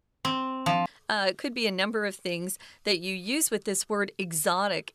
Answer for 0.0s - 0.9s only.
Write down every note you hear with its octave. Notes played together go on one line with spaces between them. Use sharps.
C4
F3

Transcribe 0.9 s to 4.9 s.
Uh, it could be a number of things that you use with this word exotic.